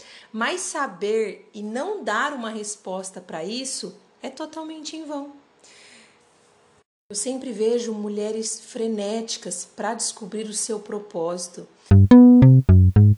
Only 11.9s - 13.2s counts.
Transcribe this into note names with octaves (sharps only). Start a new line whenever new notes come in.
G2
B3
C3
F#2
G#2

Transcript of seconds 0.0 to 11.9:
Mas saber e não dar uma resposta para isso é totalmente em vão. Eu sempre vejo mulheres frenéticas para descobrir o seu propósito,